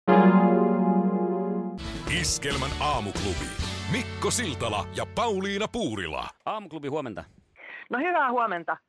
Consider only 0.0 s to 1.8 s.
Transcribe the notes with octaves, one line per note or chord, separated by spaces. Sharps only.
F#3 G3 A#3 F4 G#4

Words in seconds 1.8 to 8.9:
Iskelmän aamuklubi. Mikko Siltala ja Pauliina Puurila. Aamuklubi, huomenta. No hyvää huomenta.